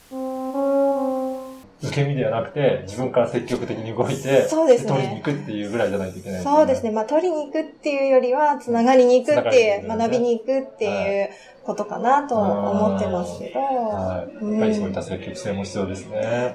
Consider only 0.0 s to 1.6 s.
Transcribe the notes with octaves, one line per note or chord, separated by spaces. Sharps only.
C4
C#4
C4